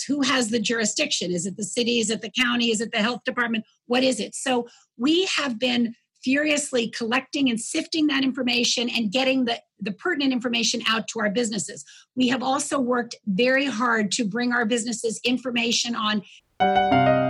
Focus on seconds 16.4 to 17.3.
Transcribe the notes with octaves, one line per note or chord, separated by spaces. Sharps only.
G3 F#5
F#5
C3 F5
D#5